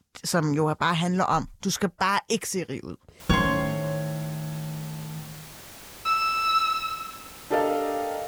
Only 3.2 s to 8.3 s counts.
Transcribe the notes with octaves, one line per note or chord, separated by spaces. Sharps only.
A2 D#3 C#4 C5 C#5 C6
E6
D4 G4 A4 A#4 D#5 F5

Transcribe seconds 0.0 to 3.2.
som jo bare handler om, du skal bare ikke se rig ud.